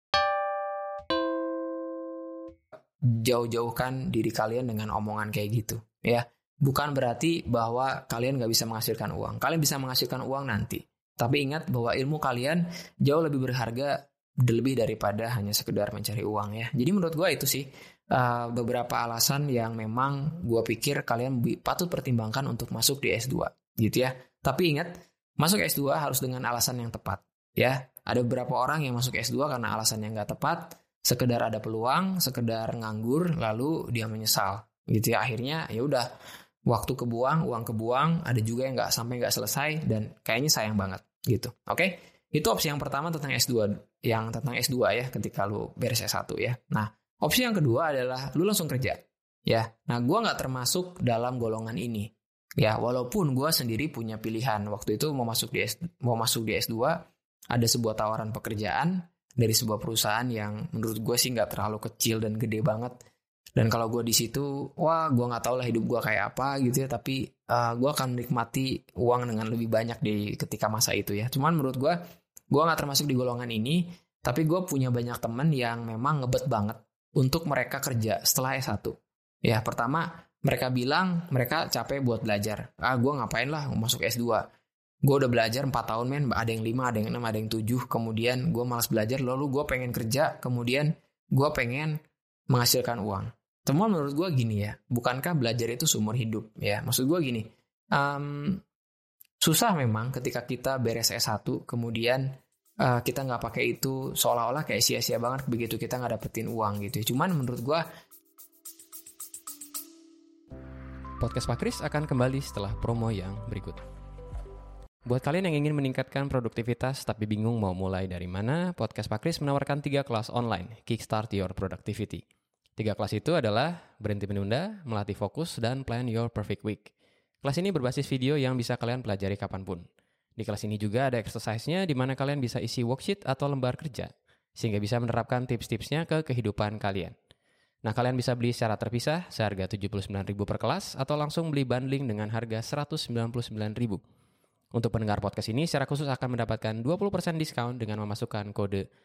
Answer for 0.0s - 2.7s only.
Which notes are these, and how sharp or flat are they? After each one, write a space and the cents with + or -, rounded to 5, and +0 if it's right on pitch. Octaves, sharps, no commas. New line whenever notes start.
D5 +0 G5 +20
E4 -5 C5 +0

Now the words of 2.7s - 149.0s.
jauh-jauhkan diri kalian dengan omongan kayak gitu. Ya, bukan berarti bahwa kalian nggak bisa menghasilkan uang. Kalian bisa menghasilkan uang nanti. Tapi ingat bahwa ilmu kalian jauh lebih berharga lebih daripada hanya sekedar mencari uang ya. Jadi menurut gue itu sih uh, beberapa alasan yang memang gue pikir kalian patut pertimbangkan untuk masuk di S2 gitu ya. Tapi ingat, masuk S2 harus dengan alasan yang tepat ya. Ada beberapa orang yang masuk S2 karena alasan yang nggak tepat, sekedar ada peluang, sekedar nganggur, lalu dia menyesal gitu ya. Akhirnya ya udah waktu kebuang, uang kebuang, ada juga yang nggak sampai nggak selesai dan kayaknya sayang banget gitu. Oke, itu opsi yang pertama tentang S2 yang tentang S2 ya ketika lu beres S1 ya. Nah, opsi yang kedua adalah lu langsung kerja. Ya, nah gue nggak termasuk dalam golongan ini. Ya, walaupun gue sendiri punya pilihan waktu itu mau masuk di S, mau masuk di S2 ada sebuah tawaran pekerjaan dari sebuah perusahaan yang menurut gue sih nggak terlalu kecil dan gede banget dan kalau gue di situ wah gue nggak tahu lah hidup gue kayak apa gitu ya. Tapi uh, eh, gue akan menikmati uang dengan lebih banyak di ketika masa itu ya. Cuman menurut gue gue nggak termasuk di golongan ini tapi gue punya banyak temen yang memang ngebet banget untuk mereka kerja setelah S1 ya pertama mereka bilang mereka capek buat belajar. Ah gue ngapain lah masuk S2 gue udah belajar 4 tahun men. Ada yang 5 ada yang 6 ada yang 7 kemudian gue malas belajar lalu gue pengen kerja. Kemudian gue pengen menghasilkan uang Temuan menurut gue gini ya, bukankah belajar itu seumur hidup ya? Maksud gue gini, um, susah memang ketika kita beres S1 kemudian uh, kita nggak pakai itu seolah-olah kayak sia-sia banget begitu kita nggak dapetin uang gitu. Ya. Cuman menurut gue Podcast Pak Kris akan kembali setelah promo yang berikut. Buat kalian yang ingin meningkatkan produktivitas tapi bingung mau mulai dari mana, Podcast Pak Kris menawarkan tiga kelas online, Kickstart Your Productivity. Tiga kelas itu adalah berhenti menunda, melatih fokus, dan plan your perfect week. Kelas ini berbasis video yang bisa kalian pelajari kapan pun. Di kelas ini juga ada exercise-nya di mana kalian bisa isi worksheet atau lembar kerja, sehingga bisa menerapkan tips-tipsnya ke kehidupan kalian. Nah, kalian bisa beli secara terpisah seharga 79.000 per kelas atau langsung beli bundling dengan harga 199.000. Untuk pendengar podcast ini secara khusus akan mendapatkan 20% diskon dengan memasukkan kode